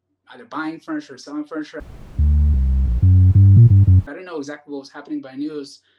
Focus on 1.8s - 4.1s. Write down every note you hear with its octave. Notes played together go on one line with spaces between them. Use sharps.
D2
C2
A#1
F#2
G2
A#2
G2
F#2